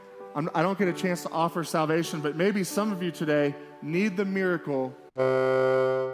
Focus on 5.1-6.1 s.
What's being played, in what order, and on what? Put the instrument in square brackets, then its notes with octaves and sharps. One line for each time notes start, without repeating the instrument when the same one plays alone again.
[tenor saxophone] C3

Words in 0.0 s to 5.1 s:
I'm, I do not get a chance to offer salvation, but maybe some of you today need the miracle